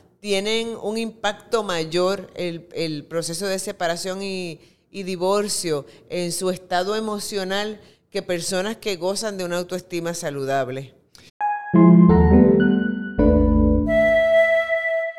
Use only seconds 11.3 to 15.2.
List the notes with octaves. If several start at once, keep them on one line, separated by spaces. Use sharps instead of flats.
G#5
F3 G#3 E4 C6
D#2 A4 F#5 A#5
G3 A3 B3
F#6
G#1 D#2 A3 D4 B4
E5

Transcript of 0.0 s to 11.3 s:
tienen un impacto mayor el, proceso de separación y, y divorcio en su estado emocional que personas que gozan de una autoestima saludable.